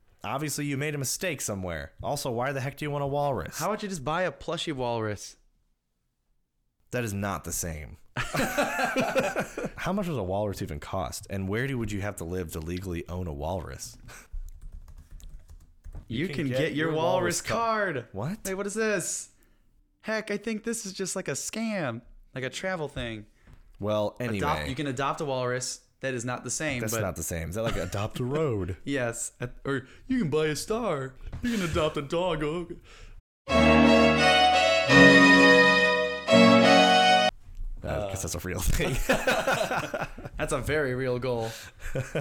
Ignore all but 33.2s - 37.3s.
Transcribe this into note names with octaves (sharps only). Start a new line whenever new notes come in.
D#2 D#3 A#3 C#4 C#5 E5
C#5 E5
D#5 F#5
C#5 E5
C#2 C#3 F#3 C#4 B4 D#5
A#2 F#3 A#3 C#4 C#5 E5
D#5 F#5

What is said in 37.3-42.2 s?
I guess uh, that's a real thing. That's a very real goal.